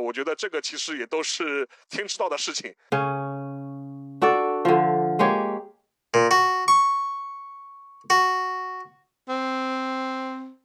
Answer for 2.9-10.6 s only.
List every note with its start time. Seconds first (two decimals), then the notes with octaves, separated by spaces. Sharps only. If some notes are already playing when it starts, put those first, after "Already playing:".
2.92 C#3 C#4
4.22 D4 F#4 A4 D5
4.65 D3 F3
5.19 G#3 A#3 G4 C#5
6.14 A#2
6.31 F#4
6.68 C#6
8.10 F#4
9.29 C4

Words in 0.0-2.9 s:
我觉得这个其实也都是天知道的事情。